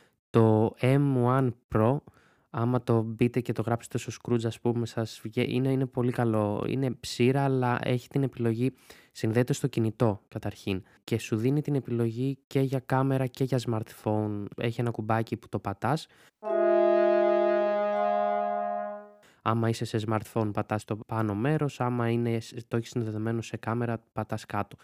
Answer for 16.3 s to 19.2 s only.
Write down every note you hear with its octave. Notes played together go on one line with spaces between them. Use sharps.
G#3 F4 G4 E5
F5 C6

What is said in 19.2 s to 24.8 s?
Άμα είσαι σε smartphone, πατάς το πάνω μέρος. Άμα είναι, το έχεις συνδεδεμένο σε κάμερα, πατάς κάτω.